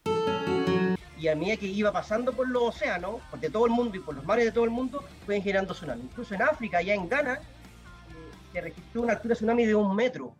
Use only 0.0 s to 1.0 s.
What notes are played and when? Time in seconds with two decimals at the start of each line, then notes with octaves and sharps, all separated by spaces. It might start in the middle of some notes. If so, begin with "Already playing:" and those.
0.06 A4
0.27 C#4
0.47 F#4
0.67 F#3